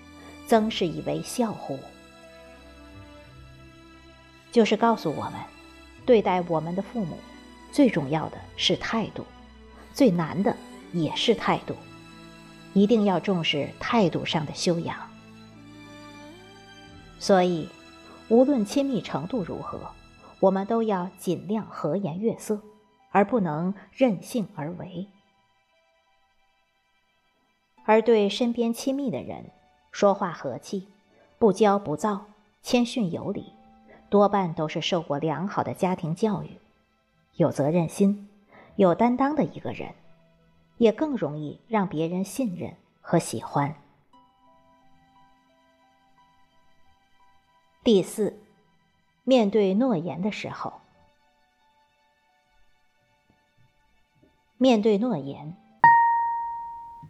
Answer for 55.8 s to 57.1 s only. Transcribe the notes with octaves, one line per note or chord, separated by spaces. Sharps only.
A#5